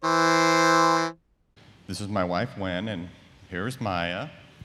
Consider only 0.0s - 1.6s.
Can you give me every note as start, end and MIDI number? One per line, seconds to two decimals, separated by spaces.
0.04 1.06 52
0.04 1.06 72